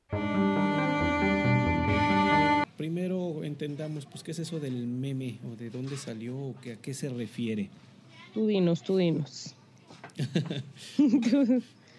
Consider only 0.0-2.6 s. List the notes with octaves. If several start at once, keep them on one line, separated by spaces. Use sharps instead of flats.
G#2 D4
G3
D#3
C4
E2
G3
B2
E2
G#2 D4
G3
D#3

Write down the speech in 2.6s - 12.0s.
Primero entendamos, pues, qué es eso del meme o de dónde salió o a qué se refiere. Tú dinos, tú dinos. tú,